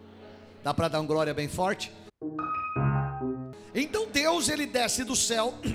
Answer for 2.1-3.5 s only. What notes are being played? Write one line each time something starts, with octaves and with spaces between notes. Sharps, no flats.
D#3
D#6
D#7
C#2
G5
C3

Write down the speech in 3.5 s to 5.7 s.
Então Deus ele desce do céu